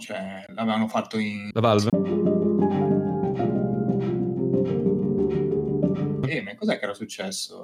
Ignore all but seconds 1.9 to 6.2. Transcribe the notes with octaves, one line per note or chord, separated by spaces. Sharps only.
G2 D5
F3 G#3
G2 D#5
F3 G#3
G2 G#5
D3 G3 G5
F5
G2 D#5
D3 G3
C2 G5
A#2 F3 G#3 F5
C2 D#5
A#2 F3 G#3
C2
C3 F3
C2
C3 F3
G2 C5
D3 G3 A#3 A#4
G2 G#4
D3 G3 A#3
D2 G4
D3 G3
D2 G#4
D3 G3
G2 D5
D3 G#3